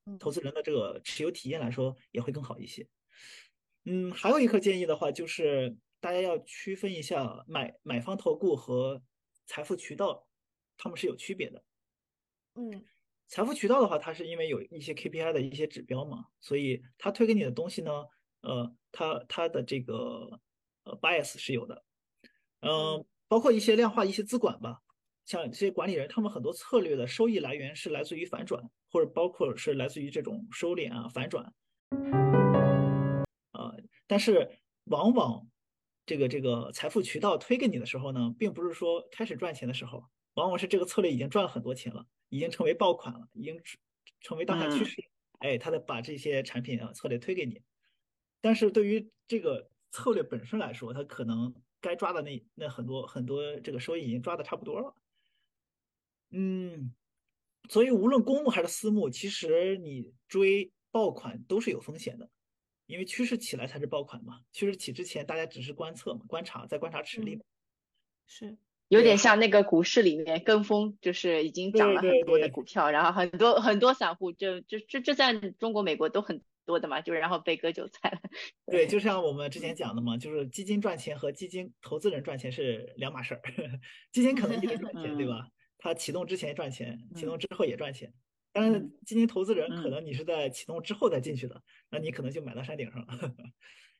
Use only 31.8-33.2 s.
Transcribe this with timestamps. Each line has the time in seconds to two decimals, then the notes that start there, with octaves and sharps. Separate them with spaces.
31.92 C#4
32.12 C#3 G4
32.33 G3 B4
32.54 C#3 C#5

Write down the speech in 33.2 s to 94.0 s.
啊，但是往往这个这个财富渠道推给你的时候呢，并不是说开始赚钱的时候，往往是这个策略已经赚了很多钱了，已经成为爆款了，已经成为当下趋势，哎，他在把这些产品啊策略推给你，但是对于这个策略本身来说，它可能。该抓的那那很多很多这个收益已经抓的差不多了，嗯，所以无论公募还是私募，其实你追爆款都是有风险的，因为趋势起来才是爆款嘛，趋势起之前大家只是观测嘛，观察在观察池里嘛，是。有点像那个股市里面跟风，就是已经涨了很多的股票，然后很多很多散户就就这这在中国、美国都很多的嘛，就然后被割韭菜了。对，就像我们之前讲的嘛，就是基金赚钱和基金投资人赚钱是两码事儿。基金可能一直赚钱，对吧？它启动之前赚钱，启动之后也赚钱。但是基金投资人可能你是在启动之后再进去的，那你可能就买到山顶上了。